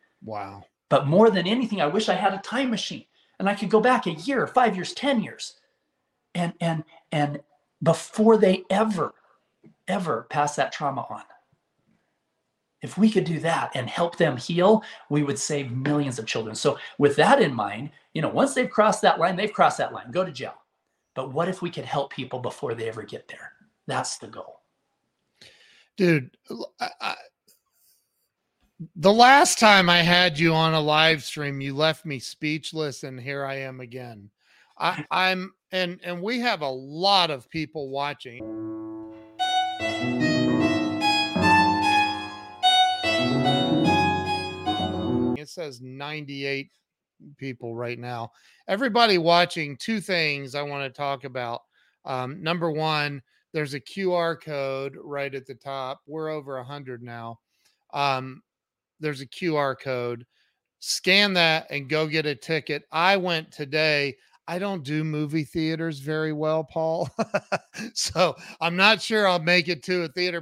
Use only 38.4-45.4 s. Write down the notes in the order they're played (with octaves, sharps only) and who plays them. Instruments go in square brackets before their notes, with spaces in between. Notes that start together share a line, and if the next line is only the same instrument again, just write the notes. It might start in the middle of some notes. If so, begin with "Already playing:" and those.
Already playing: [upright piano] A2
[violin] F#5
[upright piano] A2 [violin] E5
[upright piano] B2
[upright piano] D#3 [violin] D#5
[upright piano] B2
A2
[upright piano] G#2 [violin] E5
[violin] G#5
[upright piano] F#2
[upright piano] G#2 [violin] A5
[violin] G#5
F#5
[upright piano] A2 [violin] E5
[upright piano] B2
C#3
[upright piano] C#3 [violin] F#5
[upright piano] E3
D#3
[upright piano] F#2 [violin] G#5
[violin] G#5
[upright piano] G#2 [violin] F#5
[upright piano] F#2
A2
B2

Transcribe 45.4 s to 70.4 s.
It says 98 people right now. Everybody watching, two things I want to talk about. Um, number one, there's a QR code right at the top. We're over 100 now. Um, there's a QR code. Scan that and go get a ticket. I went today. I don't do movie theaters very well, Paul. so I'm not sure I'll make it to a theater.